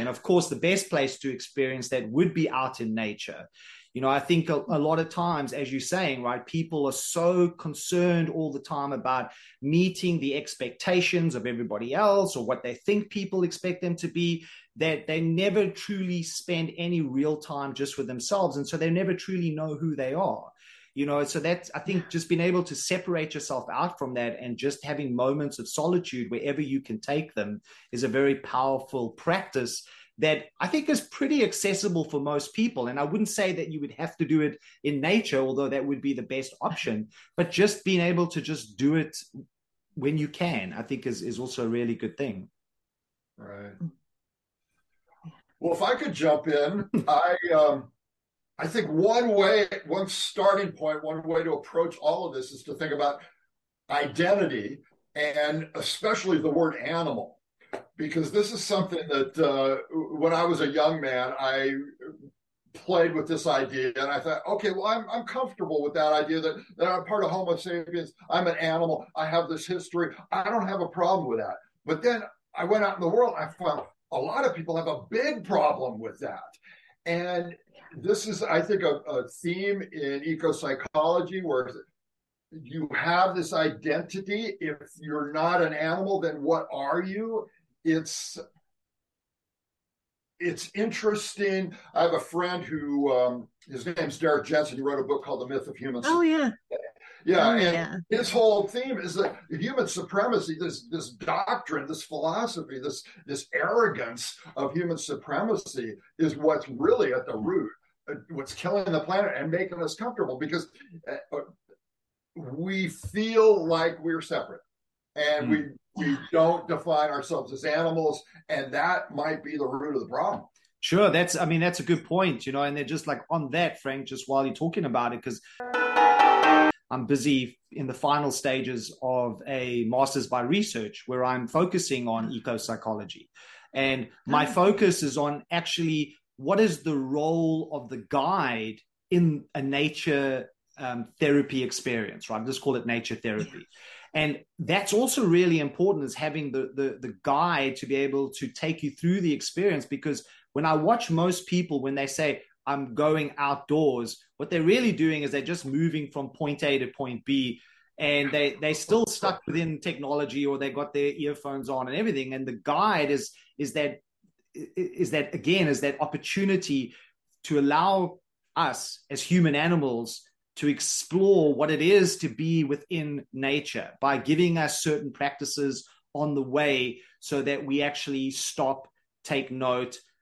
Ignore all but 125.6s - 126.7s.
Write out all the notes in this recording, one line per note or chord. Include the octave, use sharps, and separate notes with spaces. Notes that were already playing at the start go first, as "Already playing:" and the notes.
Already playing: B3
A4 B4
B3 G#4 A#4
G4 A4
D#3 G4 A4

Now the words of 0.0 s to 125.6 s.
And of course, the best place to experience that would be out in nature. You know, I think a, a, lot of times, as you're saying, right, people are so concerned all the time about meeting the expectations of everybody else or what they think people expect them to be that they never truly spend any real time just with themselves. And so they never truly know who they are you know so that's i think just being able to separate yourself out from that and just having moments of solitude wherever you can take them is a very powerful practice that I think is pretty accessible for most people. And I wouldn't say that you would have to do it in nature, although that would be the best option. But just being able to just do it when you can, I think is is also a really good thing. Right. Well, if I could jump in, I um, I think one way, one starting point, one way to approach all of this is to think about identity and especially the word animal, because this is something that uh, when I was a young man, I played with this idea and I thought, okay, well, I'm, I'm comfortable with that idea that, that I'm part of Homo sapiens. I'm an animal. I have this history. I don't have a problem with that. But then I went out in the world. I found a lot of people have a big problem with that. And this is, I think, a, a theme in eco psychology where you have this identity. If you're not an animal, then what are you? It's it's interesting. I have a friend who um, his name's Derrick Jensen. He wrote a book called The Myth of Human. Oh yeah, yeah. Oh, and yeah. his whole theme is that human supremacy, this this doctrine, this philosophy, this this arrogance of human supremacy is what's really at the root, uh, what's killing the planet and making us comfortable because uh, we feel like we're separate and mm. we we don't define ourselves as animals and that might be the root of the problem sure that's i mean that's a good point you know and they're just like on that frank just while you're talking about it because